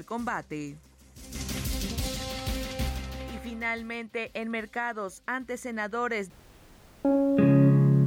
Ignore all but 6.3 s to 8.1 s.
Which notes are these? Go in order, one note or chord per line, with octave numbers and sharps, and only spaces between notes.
C#4
C#3 F3 G#3